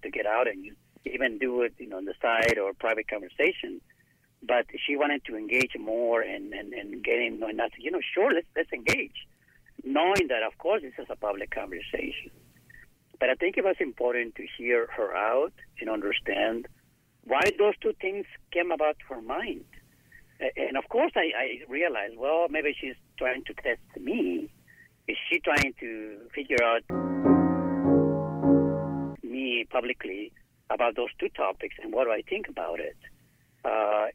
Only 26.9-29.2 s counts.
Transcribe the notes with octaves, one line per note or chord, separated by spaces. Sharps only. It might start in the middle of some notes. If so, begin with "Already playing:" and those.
Already playing: F#2 F3 C4 D#4 F#4
F#2 F3 C4 D#4 F#4
F#2 D#3 G#3 C#4 F4
F#2 D#3 G#3 C#4 F4